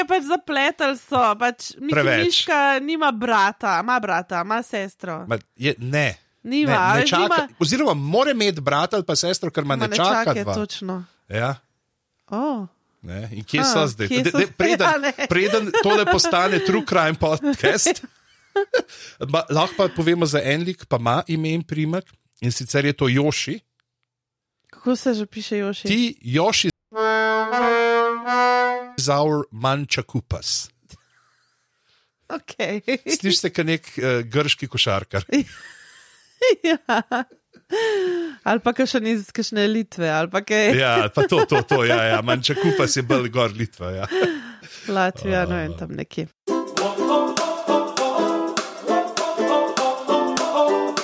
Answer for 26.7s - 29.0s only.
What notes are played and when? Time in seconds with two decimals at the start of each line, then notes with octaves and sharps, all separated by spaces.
26.94 A3
27.51 B3
27.60 A#3
28.25 B3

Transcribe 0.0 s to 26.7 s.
pač zapletali so. Pač. Miška nima brata, ima brata, ima sestro. Ma, je, ne. Nima, ne, ne čaka, nima- oziroma, mora imeti brata ali pa sestro, ker ima Ma ne čaka. je točno. Ja, Oh. ne, in kje so zdaj? kje De, so de, zdaj? preden, Ja, preden tole postane True Crime podcast, ma, lahko pa povemo za en lik, pa ima ime in primek in sicer je to Joši. Kako se že piše, Joši? Ti Joši